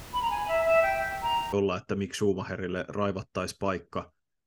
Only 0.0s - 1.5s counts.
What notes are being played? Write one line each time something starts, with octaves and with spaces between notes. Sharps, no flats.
B5
A#5
G#5
E5
E5
G5
A#5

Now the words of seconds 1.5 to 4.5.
olla, että miksi Schumacherille raivattaisi paikka